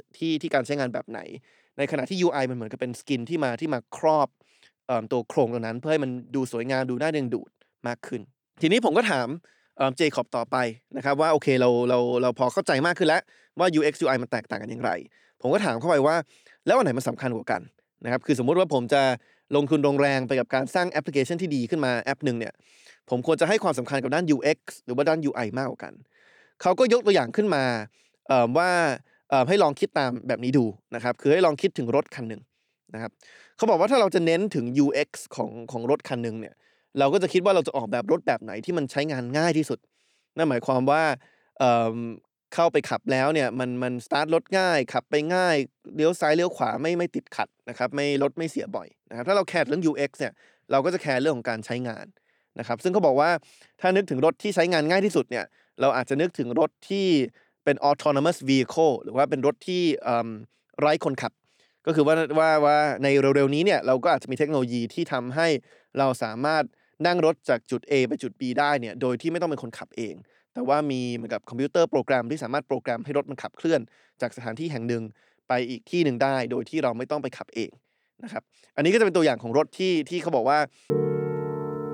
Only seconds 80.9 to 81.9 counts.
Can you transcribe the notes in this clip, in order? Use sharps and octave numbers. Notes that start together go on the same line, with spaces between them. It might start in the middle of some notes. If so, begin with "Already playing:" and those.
Already playing: D3 F#3 A3 A4 A#4